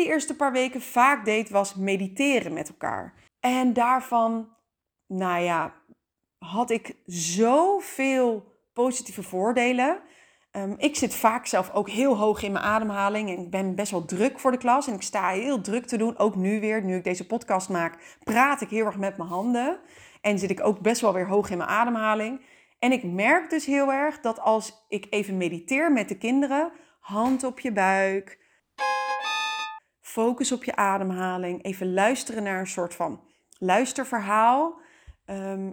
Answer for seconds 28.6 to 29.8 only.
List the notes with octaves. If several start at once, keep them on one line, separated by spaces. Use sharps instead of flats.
C5 G#5
A5 D#6